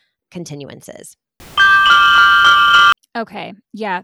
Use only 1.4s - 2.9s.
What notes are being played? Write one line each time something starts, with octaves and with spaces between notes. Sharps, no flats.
D6 G6 G7
D6 F6 F#7
D6 F6
D6 F6 G7
F#7
D6 F6 F#7